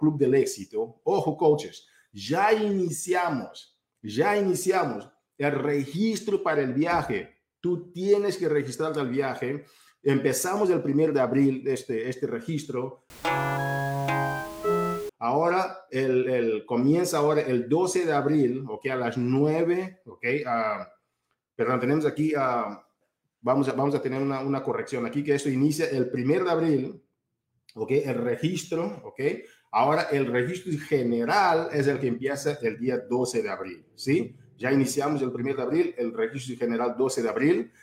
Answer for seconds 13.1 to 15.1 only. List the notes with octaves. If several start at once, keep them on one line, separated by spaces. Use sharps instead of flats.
C#3 E3 F#3 D4
G#5
G#3 E4 G5
F3 G#4 E5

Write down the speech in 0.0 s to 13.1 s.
Club del Éxito, ojo, coaches, ya iniciamos, ya iniciamos el registro para el viaje. Tú tienes que registrarte al viaje. Empezamos el primero de abril este, este registro.